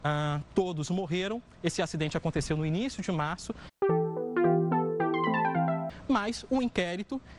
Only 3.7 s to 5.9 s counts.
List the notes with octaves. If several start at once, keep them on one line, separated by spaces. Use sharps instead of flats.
G4
E3 A4
B3
F4
E3 G4
B3 A4
E3 G4
C6
A3 C4 B5
A5
G5
E3 F5
E5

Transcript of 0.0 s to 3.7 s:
Ah, todos morreram. Esse acidente aconteceu no início de março,